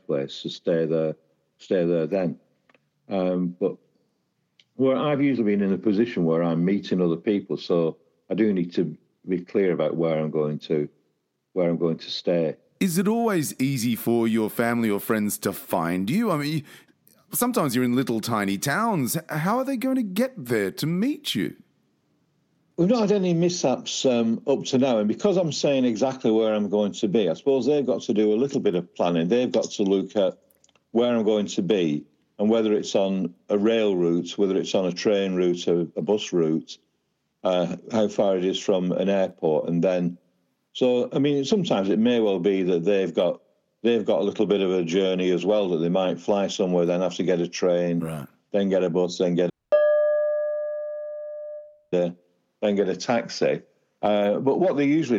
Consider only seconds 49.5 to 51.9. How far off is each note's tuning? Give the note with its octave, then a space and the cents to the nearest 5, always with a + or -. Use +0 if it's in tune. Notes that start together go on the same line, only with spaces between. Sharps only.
D5 +30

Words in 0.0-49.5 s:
place to stay there, stay there then. Um, but where I've usually been in a position where I'm meeting other people, so I do need to be clear about where I'm going to, where I'm going to stay. Is it always easy for your family or friends to find you? I mean, sometimes you're in little tiny towns. How are they going to get there to meet you? We've not had any mishaps um, up to now, and because I'm saying exactly where I'm going to be, I suppose they've got to do a little bit of planning. They've got to look at where I'm going to be and whether it's on a rail route, whether it's on a train route, a, a bus route, uh, how far it is from an airport, and then. So, I mean, sometimes it may well be that they've got they've got a little bit of a journey as well that they might fly somewhere, then have to get a train, Right. then get a bus, then get